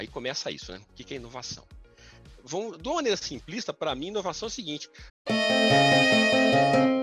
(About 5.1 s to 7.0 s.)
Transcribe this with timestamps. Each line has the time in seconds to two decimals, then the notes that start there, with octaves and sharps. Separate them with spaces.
5.29 A3 D#5
5.50 C4
5.70 C#3
5.91 C4
6.12 A3
6.32 C4
6.52 C#3
6.73 C4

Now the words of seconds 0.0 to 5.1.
Aí começa isso, né? O que, que é inovação? Vamos, de uma maneira simplista, para mim, inovação é o seguinte: